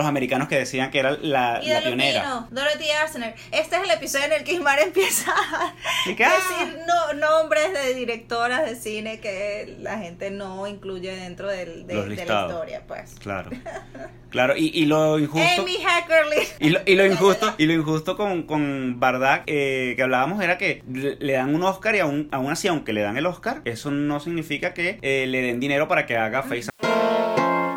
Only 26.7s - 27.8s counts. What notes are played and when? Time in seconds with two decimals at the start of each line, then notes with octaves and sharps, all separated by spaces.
26.83 F2 A3 A#3 A#4 C5
27.37 F3 C#4 C5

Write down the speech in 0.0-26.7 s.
los americanos que decían que era la, la pionera. Dorothy Arzner. Este es el episodio en el que Ismar empieza a decir no, nombres de directoras de cine que la gente no incluye dentro del, de, la historia, pues. Claro. Claro, y, y lo injusto. Amy Hackerly. Y lo, y lo injusto, y lo injusto con, con Bardak, eh, que hablábamos, era que le dan un Oscar y aún, aún así, aunque le dan el Oscar, eso no significa que eh, le den dinero para que haga Face